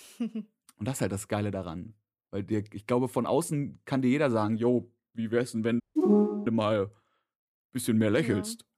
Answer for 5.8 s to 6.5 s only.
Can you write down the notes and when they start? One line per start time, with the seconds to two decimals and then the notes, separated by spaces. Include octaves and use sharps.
5.96 D#4
6.01 F#4
6.07 G#3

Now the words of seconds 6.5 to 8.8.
du mal ein bisschen mehr lächelst ja.